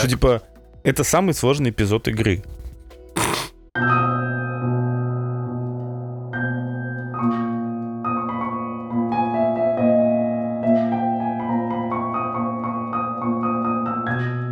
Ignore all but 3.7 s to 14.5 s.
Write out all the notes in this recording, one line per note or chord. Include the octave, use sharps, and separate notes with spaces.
B2 G6
E6
D#6
E6
B2
B2
B2 G6
D#6
A#2 C#6
A#2 D#6
C#6
B5
C#6
A#2 B5
G#5
E5
E5
A#2 D#5
A#2 E5
G5
G#5
B5
A#2 A#5
B5
C#6
D#6
A#2 C#6
C#6
D#6
A#2 C#6
D#6
D#6
E6
B2 G#6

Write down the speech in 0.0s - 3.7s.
что типа это самый сложный эпизод игры.